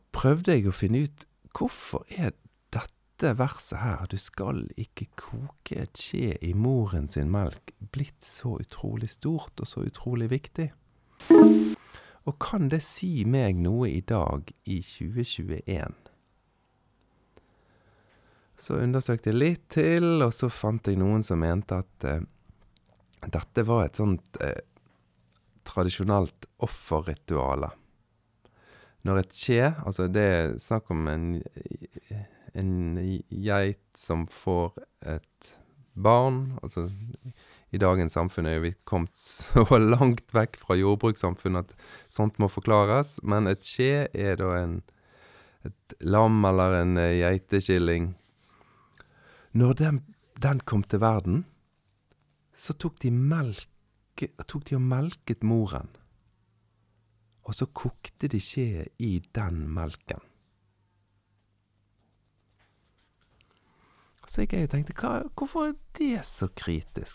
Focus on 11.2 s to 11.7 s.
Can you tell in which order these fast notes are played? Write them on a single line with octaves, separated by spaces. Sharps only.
E4 G#4 D#4 A3